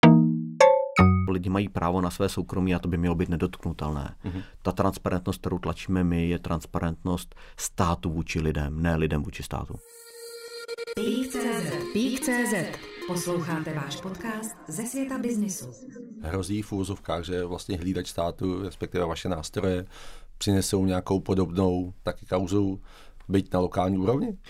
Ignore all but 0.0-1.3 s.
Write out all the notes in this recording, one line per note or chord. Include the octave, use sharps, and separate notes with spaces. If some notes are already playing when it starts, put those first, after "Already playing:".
E3 A#3 D#4
C5 C#5 A5
F#2 F#3 D#6 C#7